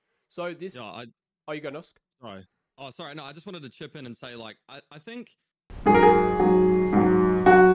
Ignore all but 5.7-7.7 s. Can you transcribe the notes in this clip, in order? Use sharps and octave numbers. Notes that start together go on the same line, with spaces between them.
G#2 F#3 G#4
A#4
G#4
G#2 F#3
G#2 F#3
F#3 F#4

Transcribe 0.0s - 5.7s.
So this, Yeah, I, oh, you go, Nusk? Sorry. Oh, sorry. No, I just wanted to chip in and say, like, I, I think